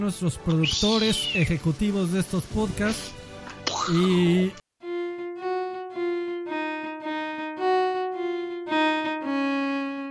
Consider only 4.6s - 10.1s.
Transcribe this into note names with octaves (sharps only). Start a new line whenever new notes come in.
F4
F#4
F4
D#4
D#4
F#4
F4
D#4
C#4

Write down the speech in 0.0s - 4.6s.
nuestros productores ejecutivos de estos podcasts. Y.